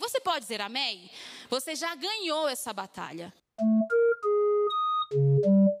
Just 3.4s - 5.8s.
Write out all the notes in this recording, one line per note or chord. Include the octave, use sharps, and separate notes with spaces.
A3
A#4
G#4
D#6
C#3
G3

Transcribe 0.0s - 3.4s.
Você pode dizer amém? Você já ganhou essa batalha.